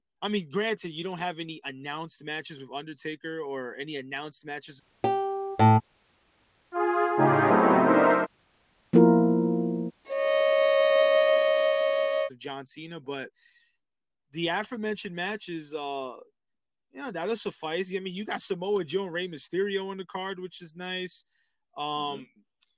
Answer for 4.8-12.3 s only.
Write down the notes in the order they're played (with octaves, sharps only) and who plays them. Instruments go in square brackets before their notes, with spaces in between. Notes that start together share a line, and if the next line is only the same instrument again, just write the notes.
[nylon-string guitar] G4
A2
[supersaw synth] F4 G#4
A2 C#3 D#4 F4 G4 G#4
F#3 A3 B3 C4 D#4 E4
D4 D#4 A#4 C5 E5
[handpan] F3 A#3 B3 E4 F4 A#4
[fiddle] C#5 D#5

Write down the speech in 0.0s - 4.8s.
I mean, granted, you don't have any announced matches with Undertaker or any announced matches